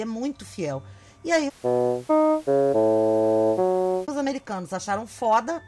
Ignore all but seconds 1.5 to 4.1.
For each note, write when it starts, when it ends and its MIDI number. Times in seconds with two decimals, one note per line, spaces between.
1.64 1.96 47
2.09 2.35 63
2.47 2.73 49
2.74 3.53 45
3.57 3.99 54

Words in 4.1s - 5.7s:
os americanos acharam foda,